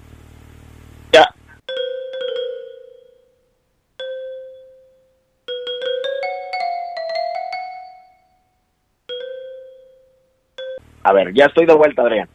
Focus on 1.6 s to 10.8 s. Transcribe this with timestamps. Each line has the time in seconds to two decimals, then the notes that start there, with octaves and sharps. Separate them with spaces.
1.69 C5
1.77 B4
2.13 C5
2.21 B4
2.28 A#4
2.36 B4
4.00 C5
5.48 B4
5.67 B4
5.82 C5
5.86 B4
6.04 C#5
6.23 F#5
6.53 F#5
6.60 F5
6.97 E5
7.09 E5
7.15 F5
7.35 F#5
7.53 F#5
9.09 B4
9.20 C5
10.58 C5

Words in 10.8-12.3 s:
a ver, ya estoy de vuelta, Adrián.